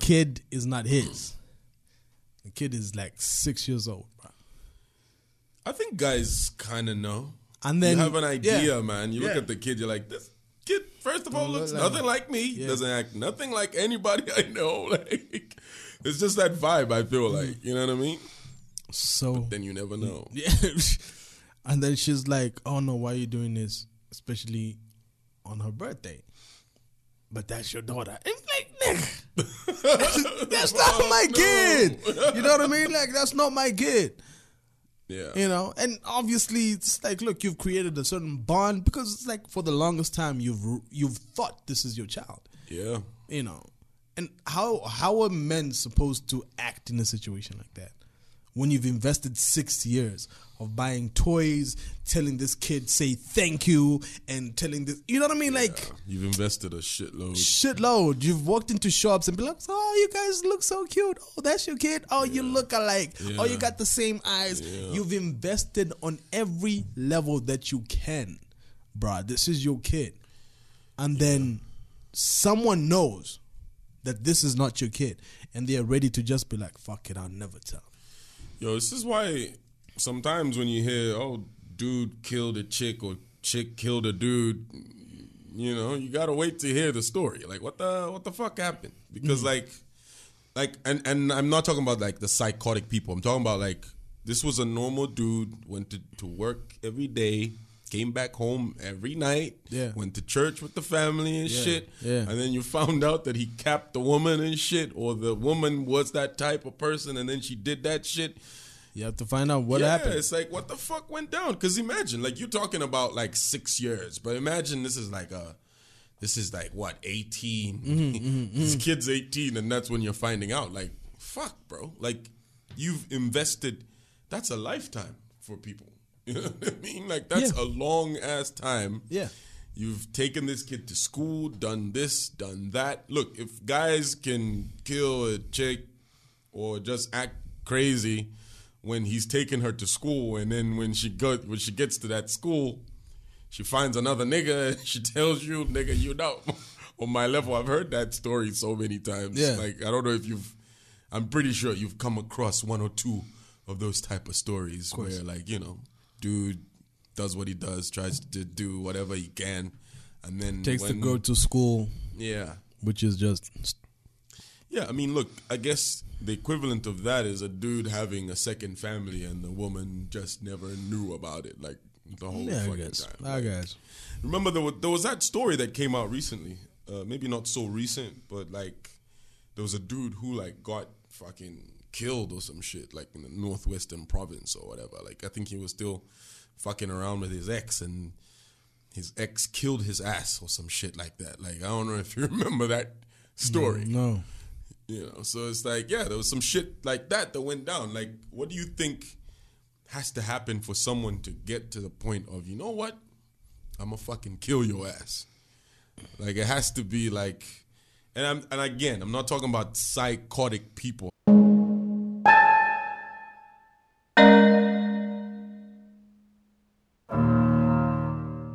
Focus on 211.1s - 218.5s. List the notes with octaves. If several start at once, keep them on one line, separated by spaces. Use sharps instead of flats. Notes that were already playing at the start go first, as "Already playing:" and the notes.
G#3
G#5 A5
G#3 C#4 A#4 D5 D#5
D#2 A#2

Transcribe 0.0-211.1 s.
kid is not his. The kid is like six years old, bro. I think guys kind of know. And then you have an idea, yeah, man. You look at the kid, you're like, this kid, first of all, looks look like nothing like me. Yeah. Doesn't act nothing like anybody I know. Like, it's just that vibe. I feel Mm. like, you know what I mean. So Then you never know. yeah, and then she's like, "Oh no, why are you doing this? Especially on her birthday." But that's your daughter. I'm like, nigga, that's not my no. kid. You know what I mean? Like, that's not my kid. Yeah, You know, and obviously it's like, look, you've created a certain bond because it's like for the longest time you've you've thought this is your child. yeah. You know, and how how are men supposed to act in a situation like that? When you've invested six years of buying toys, telling this kid say thank you, and telling this, you know what I mean? Like You've invested a shitload. shitload. You've walked into shops and be like, "Oh, you guys look so cute. Oh, that's your kid. Oh, you look alike. Oh, you got the same eyes. Yeah. You've invested on every level that you can, bruh. This is your kid, and then someone knows that this is not your kid, and they are ready to just be like, "Fuck it, I'll never tell." Yo, this is why sometimes when you hear, oh, dude killed a chick or chick killed a dude, you know, you gotta wait to hear the story. Like, what the what the fuck happened? Because mm. like, like, and and I'm not talking about like the psychotic people. I'm talking about like this was a normal dude went to to work every day. Came back home every night. Yeah. Went to church with the family and Yeah, shit. yeah. And then you found out that he capped the woman and shit, or the woman was that type of person, and then she did that shit. You have to find out what happened. yeah, happened. it's like what the fuck went down? Because imagine, like you're talking about like six years, but imagine this is like a, this is like what 18 Mm-hmm, This kid's eighteen, and that's when you're finding out. Like, fuck, bro. Like, you've invested. That's a lifetime for people. You know what I mean? Like that's Yeah. a long ass time. Yeah. You've taken this kid to school, done this, done that. Look, if guys can kill a chick or just act crazy when he's taking her to school, and then when she go when she gets to that school, she finds another nigga and she tells you, nigga, you know. On my level, I've heard that story so many times. Yeah. Like I don't know if you've I'm pretty sure you've come across one or two of those type of stories course. where like, you know, dude does what he does, tries to do whatever he can, and then Takes when, to go to school, Yeah. which is just Yeah, I mean, look, I guess the equivalent of that is a dude having a second family and the woman just never knew about it, like the whole yeah, I fucking guess. time. I guess. Remember, there was, there was that story that came out recently. Uh, maybe not so recent, but like there was a dude who like got fucking killed or some shit, like in the northwestern province or whatever. Like I think he was still fucking around with his ex, and his ex killed his ass or some shit like that. Like I don't know if you remember that story. Mm, no. You know, so it's like, yeah, there was some shit like that that went down. Like, what do you think has to happen for someone to get to the point of, you know what? I'm gonna fucking kill your ass. Like, it has to be like, and I'm, and again, I'm not talking about psychotic people.